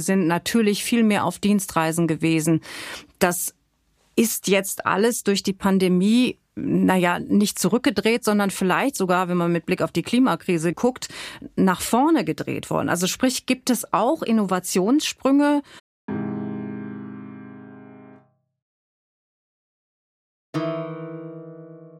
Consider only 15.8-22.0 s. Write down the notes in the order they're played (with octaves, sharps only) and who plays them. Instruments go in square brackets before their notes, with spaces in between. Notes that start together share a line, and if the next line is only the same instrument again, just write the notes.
[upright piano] G#2 C3 E3 G#3
[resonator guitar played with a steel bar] D#3 E3